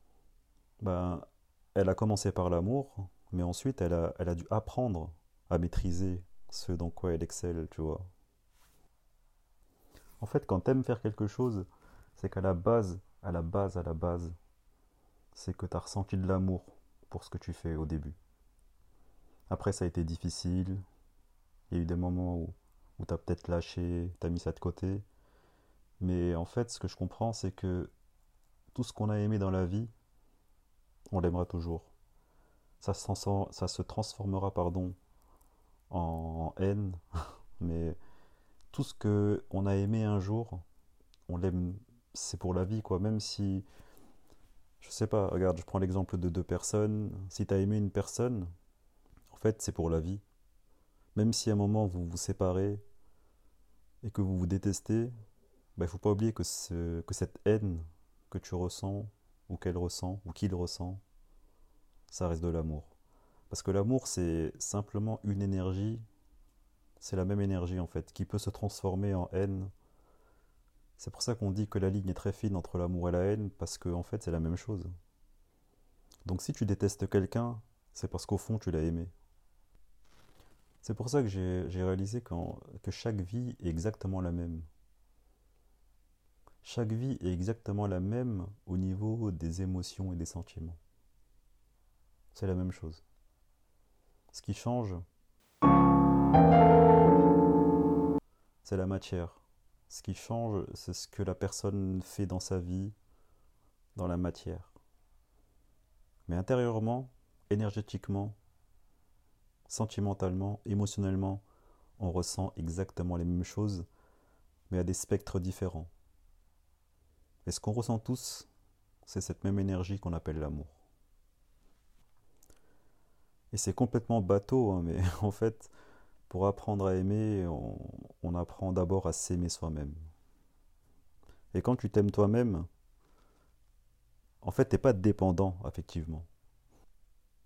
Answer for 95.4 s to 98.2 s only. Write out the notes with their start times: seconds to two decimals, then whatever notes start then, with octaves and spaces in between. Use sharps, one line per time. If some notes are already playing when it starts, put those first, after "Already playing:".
95.62 C#2 C#3 F3 C#6
96.33 E2 E3 A#3 C#4 G5
96.52 F5
96.60 A4
96.70 A#4
96.87 A4
97.05 D3 F3 A#3 C#4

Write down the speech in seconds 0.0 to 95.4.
ben, elle a commencé par l'amour, mais ensuite elle a, dû apprendre à maîtriser ce dans quoi elle excelle, tu vois. En fait, quand tu aimes faire quelque chose, c'est qu'à la base, à la base, à la base, c'est que tu as ressenti de l'amour pour ce que tu fais au début. Après, ça a été difficile. Il y a eu des moments où ou t'as peut-être lâché, t'as mis ça de côté. Mais en fait, ce que je comprends, c'est que tout ce qu'on a aimé dans la vie, on l'aimera toujours. Ça, ça se transformera, pardon, en haine, mais tout ce que on a aimé un jour, on l'aime, c'est pour la vie, quoi. Même si, je sais pas, regarde, je prends l'exemple de deux personnes. Si t'as aimé une personne, en fait, c'est pour la vie. Même si à un moment vous vous séparez, et que vous vous détestez, il bah, ne faut pas oublier que, que cette haine que tu ressens, ou qu'elle ressent, ou qu'il ressent, ça reste de l'amour. Parce que l'amour, c'est simplement une énergie, c'est la même énergie en fait, qui peut se transformer en haine. C'est pour ça qu'on dit que la ligne est très fine entre l'amour et la haine, parce qu'en en fait, c'est la même chose. Donc si tu détestes quelqu'un, c'est parce qu'au fond, tu l'as aimé. C'est pour ça que j'ai réalisé que chaque vie est exactement la même. Chaque vie est exactement la même au niveau des émotions et des sentiments. C'est la même chose. Ce qui change,